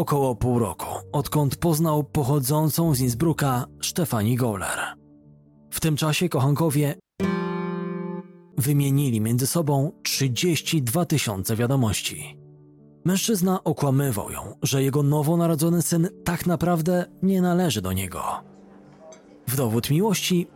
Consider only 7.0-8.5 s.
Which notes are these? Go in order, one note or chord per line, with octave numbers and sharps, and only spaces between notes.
F3 G3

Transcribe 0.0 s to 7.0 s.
około pół roku, odkąd poznał pochodzącą z Innsbrucka Stefani Goller. W tym czasie kochankowie